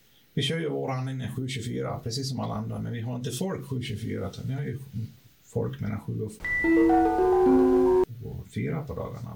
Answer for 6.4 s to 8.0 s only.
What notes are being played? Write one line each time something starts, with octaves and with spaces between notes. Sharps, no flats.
B6
E4
A#4
F#5
A4
F#4
G5
C4
F#4
F#4
A#5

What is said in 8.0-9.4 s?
och 4 på dagarna.